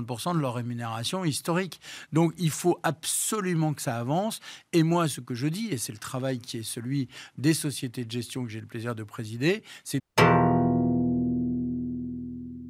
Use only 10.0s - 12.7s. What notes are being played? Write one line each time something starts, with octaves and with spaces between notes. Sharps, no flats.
E2 B2 F3 G4 A#4 A5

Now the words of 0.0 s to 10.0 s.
de leur rémunération historique. Donc il faut absolument que ça avance. Et moi, ce que je dis, et c'est le travail qui est celui des sociétés de gestion que j'ai le plaisir de présider, c'est